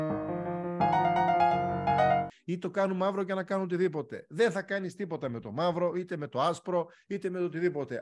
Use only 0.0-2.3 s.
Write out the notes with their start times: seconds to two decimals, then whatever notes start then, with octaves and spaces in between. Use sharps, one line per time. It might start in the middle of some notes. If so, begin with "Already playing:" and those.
Already playing: D#3 D#5
0.10 G#1
0.28 F3
0.45 F3
0.63 F3
0.80 G#1 F5 G#5
0.93 F#5 A#5
0.98 F3
1.05 F5
1.16 F3 F#5 A#5
1.28 F5
1.34 F3
1.40 F5 G#5
1.51 F#1 F5
1.69 F#1
1.87 F#1 F5 G#5
1.98 D#5 F#5
2.04 F#1
2.10 F5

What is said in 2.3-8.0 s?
Ή το κάνουν μαύρο για να κάνουν οτιδήποτε. Δεν θα κάνεις τίποτα με το μαύρο, είτε με το άσπρο, είτε με το οτιδήποτε.